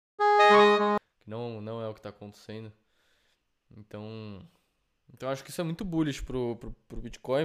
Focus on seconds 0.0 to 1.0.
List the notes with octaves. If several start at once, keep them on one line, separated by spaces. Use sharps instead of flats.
G#4
D#5 D#6
G#3 C#6
D#5 D#6
G#3